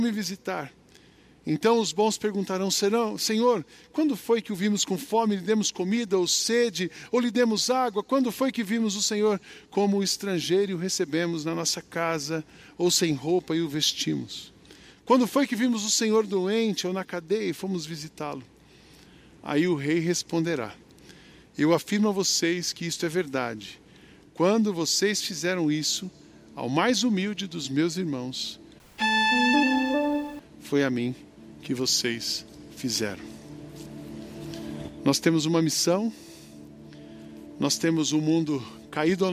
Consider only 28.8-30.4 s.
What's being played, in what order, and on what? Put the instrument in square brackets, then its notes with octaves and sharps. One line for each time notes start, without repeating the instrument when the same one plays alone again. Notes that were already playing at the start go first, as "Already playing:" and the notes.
[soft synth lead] A3 [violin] A5
[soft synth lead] B3
D4
C4
C4
D4